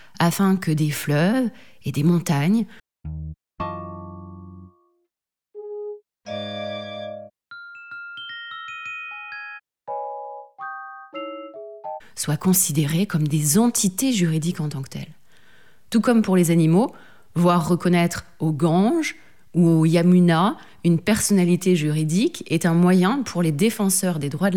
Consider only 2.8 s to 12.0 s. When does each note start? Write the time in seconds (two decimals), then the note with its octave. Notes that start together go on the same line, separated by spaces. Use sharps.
3.05 D#2
3.60 F#2 E3 F4 D#5 A5 C#6 D6
5.56 G#4
6.26 G#2 D5 D#5 F5 D6 G#6
7.51 F6
7.75 E7
7.91 F6
8.17 G7
8.29 A#6
8.51 E6
8.68 D#7
8.86 D#7
9.11 G#5
9.32 G#6
9.88 B4 C#5 D#5 G#5 B5
10.58 G5 C#6 D#6 G6
11.13 D#4 E4 C#5 E6 C7 F7
11.54 G#4 E5
11.84 D#5 G5 A5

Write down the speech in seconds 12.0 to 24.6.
soient considérés comme des entités juridiques en tant que telles. Tout comme pour les animaux, voir reconnaître au Gange ou au Yamuna une personnalité juridique est un moyen pour les défenseurs des droits de